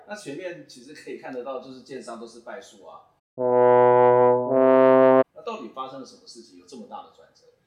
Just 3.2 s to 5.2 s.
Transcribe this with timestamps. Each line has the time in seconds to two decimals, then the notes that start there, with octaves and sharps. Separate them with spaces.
3.40 B2
4.49 C3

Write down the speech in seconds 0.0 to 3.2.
那前面其实可以看得到，就是建商都是败诉啊。